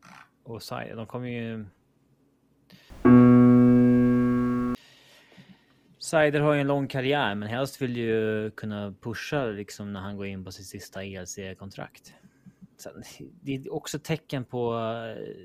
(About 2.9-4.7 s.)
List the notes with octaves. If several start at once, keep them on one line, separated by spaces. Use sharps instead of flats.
B2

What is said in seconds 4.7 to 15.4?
Seider har ju en lång karriär, men helst vill ju kunna pusha liksom när han går in på sitt sista ELC-kontrakt. Det är också tecken på